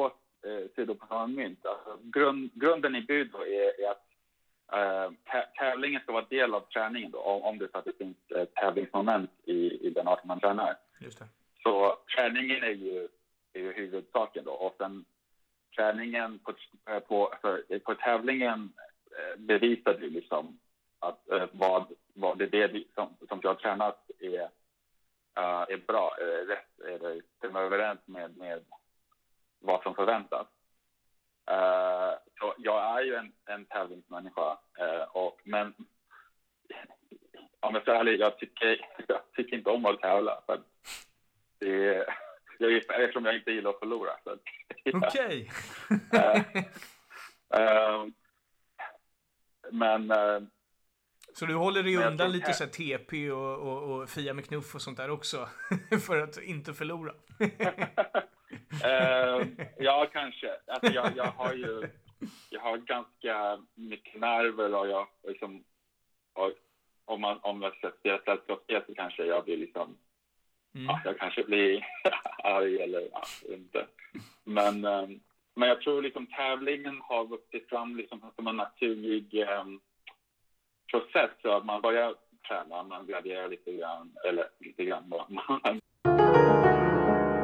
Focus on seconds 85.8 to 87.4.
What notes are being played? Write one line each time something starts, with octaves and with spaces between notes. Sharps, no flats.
D2 F4
F3 G#4
B4
D3 A#4
G#3 G#4
D2 F#4
F3
D3
G#3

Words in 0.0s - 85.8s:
eh, sidor på samma mynt. Alltså, grund, grunden i budo är, är att Uh, tävlingen ska vara del av träningen då, om, om det så att det finns uh, tävlingsmoment i, i den art man tränar. Just det. Så träningen är ju, är ju huvudsaken då och sen träningen på, eh, på, för, på tävlingen eh, bevisade ju liksom att eh, vad, vad det är det som, som jag har tränat är, uh, är bra, är rätt, är det stämmer överens med, med vad som förväntas. Uh, så jag är ju en, en tävlingsmänniska, och, men om jag ska vara ärlig, jag tycker, jag tycker inte om att tävla. För det, jag, eftersom jag inte gillar att förlora. Okej. Okay. men så du håller dig undan lite så TP och, och, och, Fia med knuff och sånt där också? för att inte förlora? uh, ja, kanske. Alltså, jag, jag, har ju jag har ganska mycket nerver och jag liksom... Och, om, man, om jag sällskapsspel så kanske jag blir liksom... Mm. Ja, jag kanske blir arg eller ja, inte. Men, um, men jag tror liksom tävlingen har vuxit fram liksom som en naturlig um, process. Så att man börjar träna, man graderar lite grann, eller lite grann, man